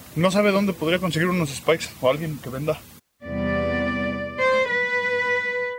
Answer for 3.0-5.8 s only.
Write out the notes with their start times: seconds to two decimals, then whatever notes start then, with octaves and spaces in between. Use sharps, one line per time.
3.24 E2 C3 G3 B3 D5
4.39 C5
4.69 B4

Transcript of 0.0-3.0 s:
¿No sabe dónde podría conseguir unos spikes o alguien que venda?